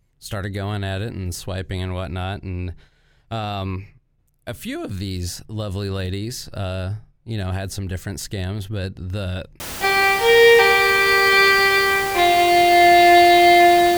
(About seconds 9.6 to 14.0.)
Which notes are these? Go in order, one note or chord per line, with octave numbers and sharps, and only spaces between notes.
G4
A#4
G4
F4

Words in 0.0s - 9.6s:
started going at it and swiping and whatnot. And um, a few of these lovely ladies, uh, you know, had some different scams, but the